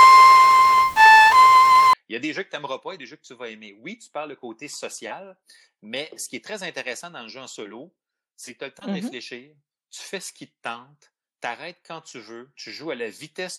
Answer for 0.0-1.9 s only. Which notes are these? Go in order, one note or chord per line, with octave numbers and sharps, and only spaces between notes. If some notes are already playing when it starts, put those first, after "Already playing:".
Already playing: C6
A5
C6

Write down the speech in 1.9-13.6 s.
Il y a des jeux que tu n'aimeras pas et des jeux que tu vas aimer. Oui, tu parles le côté social, mais ce qui est très intéressant dans le jeu en solo, c'est que tu as le temps de mm-hmm. réfléchir, tu fais ce qui te tente, t'arrêtes quand tu veux, tu joues à la vitesse